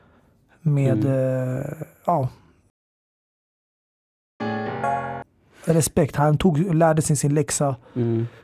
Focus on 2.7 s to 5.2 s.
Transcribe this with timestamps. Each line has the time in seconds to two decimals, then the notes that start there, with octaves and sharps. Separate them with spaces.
4.40 A2 G#4 D5
4.66 F1
4.83 C#5 F5 G#5